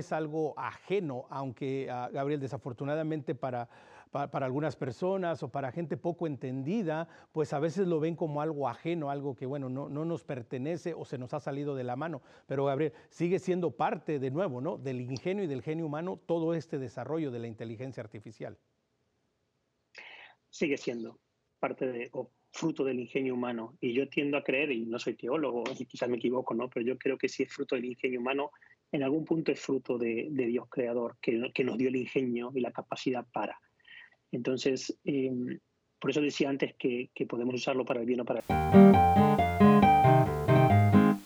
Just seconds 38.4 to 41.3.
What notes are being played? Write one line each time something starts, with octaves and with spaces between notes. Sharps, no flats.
D#2 G5
D#3 G3 A#3
F2 G5
D3 G#3
F2 F5
D3 G#3
D2 G5
C3 D#3
D2
C3 D#3
G5
G#2 F5
D#3 G#3 C4